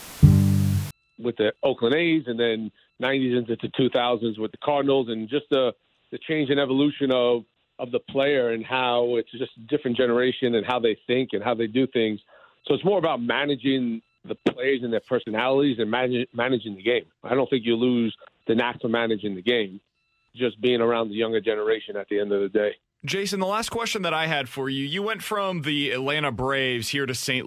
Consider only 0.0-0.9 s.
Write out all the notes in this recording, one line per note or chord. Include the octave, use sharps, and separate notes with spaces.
G2 D3